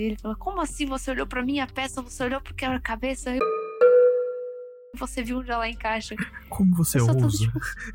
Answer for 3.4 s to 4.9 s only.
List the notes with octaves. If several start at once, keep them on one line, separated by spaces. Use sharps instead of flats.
A4
B4